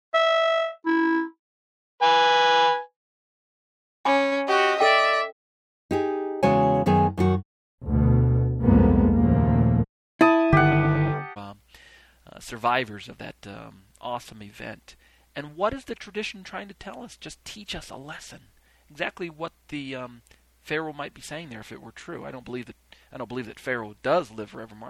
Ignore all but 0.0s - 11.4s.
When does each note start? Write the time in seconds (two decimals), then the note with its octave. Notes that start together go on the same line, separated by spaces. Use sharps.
0.14 E5
0.86 E4
2.03 B4 G#5
4.05 C#4 G#5 B5 D6
4.48 F#4 G4 D#5
4.80 A4 D5 E5 G5
5.91 D#4 G4 G#4
6.43 E2 C#3 G#3 F#4 C#5 G#5
6.86 F#2 D#3 B3 G#4 G#5
7.17 F#2 D#3 F#4
7.85 D2 B2
8.62 G1 C2 F2 G#3 A#3 B3
9.14 D#2 A#2 C#3 F3 A3 A#3
10.21 E4 A5 D#6
10.53 G1 D3 D#3 G4 F#5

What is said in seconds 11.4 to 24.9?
um, uh, survivors of that um, awesome event. And what is the tradition trying to tell us? Just teach us a lesson. Exactly what the um, Pharaoh might be saying there if it were true. I don't believe that I don't believe that Pharaoh does live forevermore.